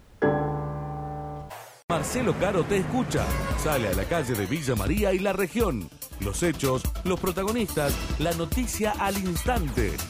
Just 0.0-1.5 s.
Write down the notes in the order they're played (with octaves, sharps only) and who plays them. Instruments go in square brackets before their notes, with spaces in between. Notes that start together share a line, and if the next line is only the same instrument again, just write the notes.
[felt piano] C#2 D3 D4 G4 A4 G#6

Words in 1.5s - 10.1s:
Marcelo Caro te escucha. Sale a la calle de Villa María y la región. Los hechos, los protagonistas, la noticia al instante.